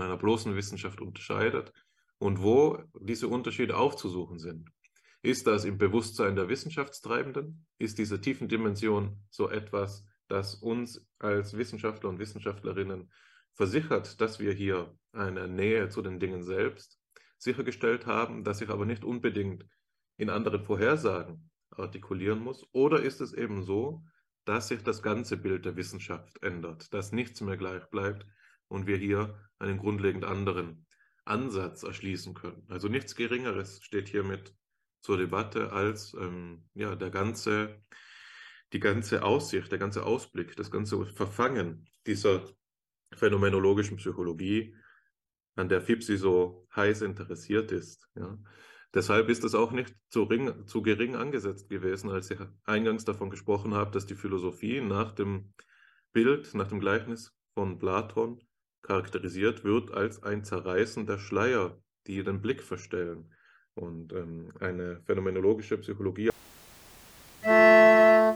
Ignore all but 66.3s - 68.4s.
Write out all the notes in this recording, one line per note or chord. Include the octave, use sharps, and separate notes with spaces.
A3 F4 E5